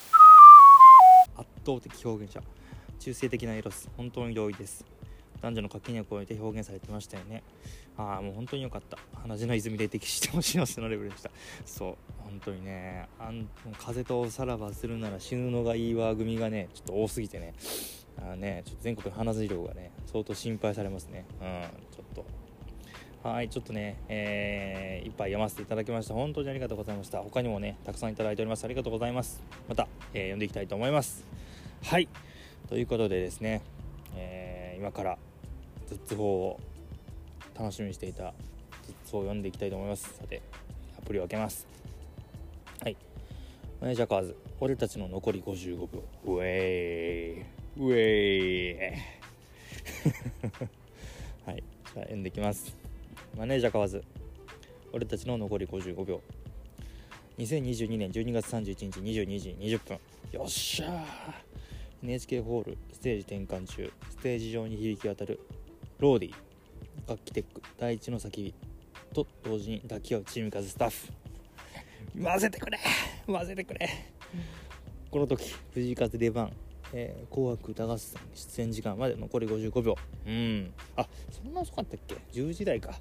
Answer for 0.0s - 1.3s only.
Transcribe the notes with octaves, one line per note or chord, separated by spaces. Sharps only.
E6
D#6
D6
C#6
C6
F#5